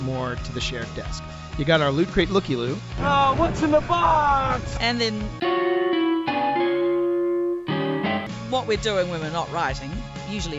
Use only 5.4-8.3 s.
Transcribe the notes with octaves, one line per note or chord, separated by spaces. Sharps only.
F4 F#4 C#5
E4
C#3 B3 D4 G#5
F4 C#5
D#3 G3 C#4
F#2 G#3 A4 C#5 E5 G5